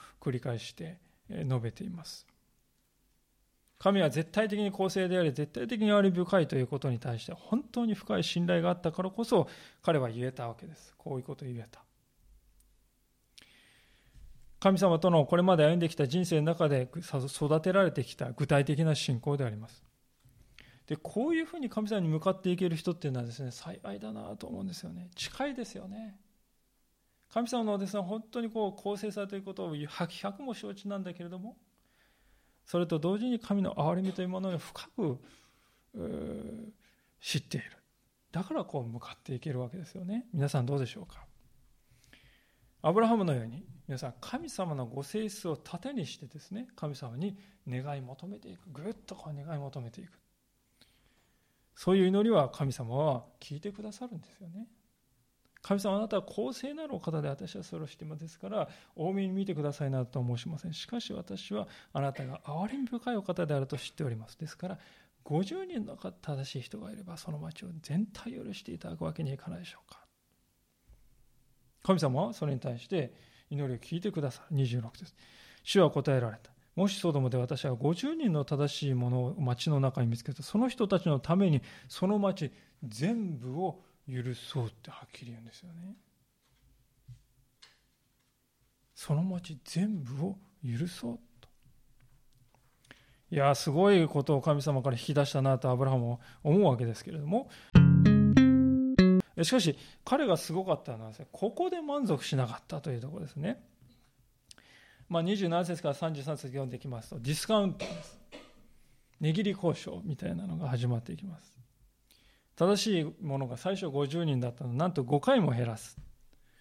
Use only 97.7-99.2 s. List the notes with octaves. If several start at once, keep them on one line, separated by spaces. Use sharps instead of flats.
F#2 C#3 F3
G#3
C4
F#3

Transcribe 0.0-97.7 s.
繰り返して述べています。神は絶対的に公正であり、絶対的に憐れみ深いということに対して本当に深い信頼があったからこそ彼は言えたわけです。こういうことを言えた。神様とのこれまで歩んできた人生の中で育てられてきた具体的な信仰であります。で、こういうふうに神様に向かっていける人っていうのはですね、幸いだなと思うんですよね。近いですよね。神様のですね、本当にこう、公正さということを百も承知なんだけれども、それと同時に神の憐れみというものを深く知っている。だからこう向かっていけるわけですよね。皆さんどうでしょうか？アブラハムのように、皆さん、神様のご性質を盾にしてですね、神様に願い求めていく。ぐっとこう願い求めていく。そういう祈りは神様は聞いてくださるんですよね。神様あなたは公正なるお方で私はそれをしていますから、多めに見てくださいなどと申しません。しかし私はあなたが憐れみ深いお方であると知っております。ですから、50人の正しい人がいれば、その町を全体許していただくわけにはいかないでしょうか。神様はそれに対して祈りを聞いてくださる。26です。主は答えられた。もしソドムで私は50人の正しいものを町の中に見つけた、その人たちのためにその町 全部を許そうってはっきり言うんですよね。その町全部を許そうと。いや、すごいことを神様から引き出したなとアブラハムは思うわけですけれども、